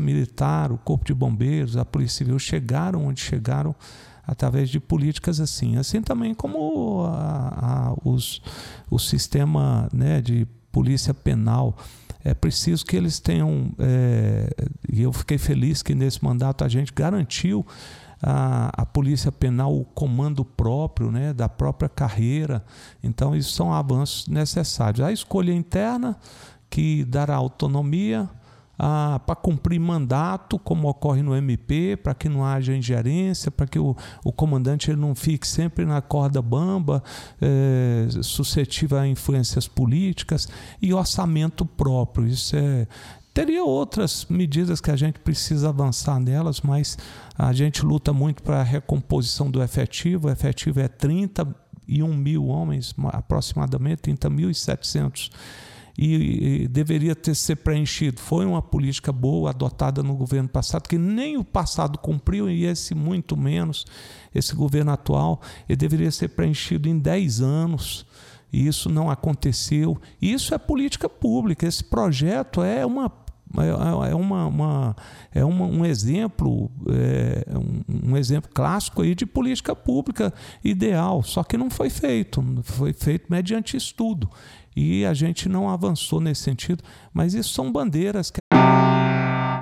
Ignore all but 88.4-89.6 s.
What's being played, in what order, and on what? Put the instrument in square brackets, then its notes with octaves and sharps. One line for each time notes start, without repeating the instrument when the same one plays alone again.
[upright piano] B1 C3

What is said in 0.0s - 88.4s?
militar, o corpo de bombeiros, a polícia civil chegaram onde chegaram através de políticas assim. Assim também como a, a, os, o sistema né, de polícia penal é preciso que eles tenham, é, e eu fiquei feliz que nesse mandato a gente garantiu a, a polícia penal o comando próprio, né, da própria carreira. Então, isso são avanços necessários. A escolha interna, que dará autonomia, ah, para cumprir mandato, como ocorre no MP, para que não haja ingerência, para que o, o comandante ele não fique sempre na corda bamba, é, suscetível a influências políticas, e orçamento próprio. Isso é, Teria outras medidas que a gente precisa avançar nelas, mas a gente luta muito para a recomposição do efetivo. O efetivo é 31 mil homens, aproximadamente 30.700 e, e deveria ter ser preenchido. Foi uma política boa adotada no governo passado, que nem o passado cumpriu e esse muito menos. Esse governo atual, ele deveria ser preenchido em 10 anos e isso não aconteceu. Isso é política pública. Esse projeto é uma é, é, uma, uma é uma, um exemplo é, um, um, exemplo clássico aí de política pública ideal só que não foi feito foi feito mediante estudo. E a gente não avançou nesse sentido mas isso são bandeiras que